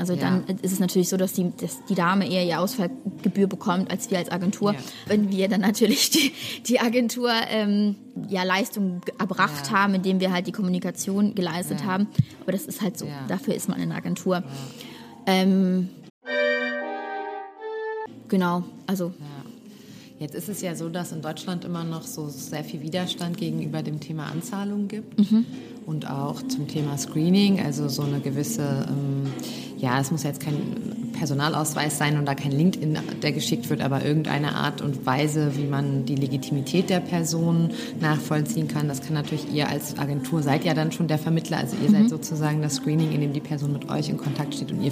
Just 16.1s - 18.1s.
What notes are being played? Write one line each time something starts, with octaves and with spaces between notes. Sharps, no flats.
B3 D5 G6 A#6 D7
D#4 G4 G#4
A4 A5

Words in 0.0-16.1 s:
Also ja. dann ist es natürlich so, dass die, dass die Dame eher ihr Ausfallgebühr bekommt als wir als Agentur. Ja. Wenn wir dann natürlich die, die Agentur ähm, ja Leistung erbracht haben, indem wir halt die Kommunikation geleistet haben. Aber das ist halt so. Dafür ist man in der Agentur. Ähm,